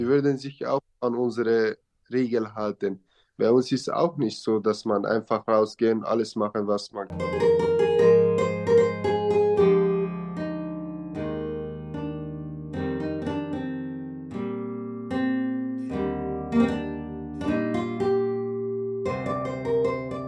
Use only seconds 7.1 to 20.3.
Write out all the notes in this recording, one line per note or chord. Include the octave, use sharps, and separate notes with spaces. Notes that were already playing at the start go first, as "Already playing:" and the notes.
Already playing: F2 D#3 G#3
C5
G#4
A#4
A#4
G#4
G#2 F3 G#3 A#4
C5
A#4
C5
G#4
G#4
D2 D3 F3 G#3 G4
D#4
D#2 D#3 G#3
D4
F2 D#3 G3 C4
D#4
C4
D4
C4
A#2 G3
C4
D#2 D3 G3
A#3
C4
D4
D4
A#2 G3 D#4
F4
G4
D2 C3 G3 C5
D5
C5
A#4
C5
D5